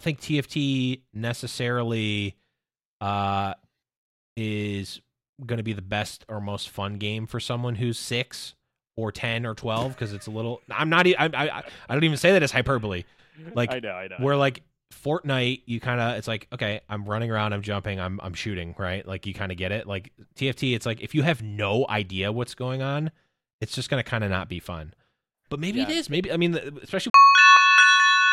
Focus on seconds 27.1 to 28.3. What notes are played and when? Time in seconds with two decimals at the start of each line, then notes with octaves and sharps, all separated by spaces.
27.14 C#6
27.35 F#6 A6 E7
27.57 C#6
27.78 F#6 A6 E7
28.00 A6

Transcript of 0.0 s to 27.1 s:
think TFT necessarily uh, is going to be the best or most fun game for someone who's six or 10 or 12, because it's a little, I'm not, i i don't even say that as hyperbole. Like, I know, I know. where like Fortnite, you kind of it's like okay, I'm running around, I'm jumping, I'm I'm shooting, right? Like you kind of get it. Like TFT, it's like if you have no idea what's going on, it's just gonna kind of not be fun. But maybe it Yeah. is. Maybe I mean, the- especially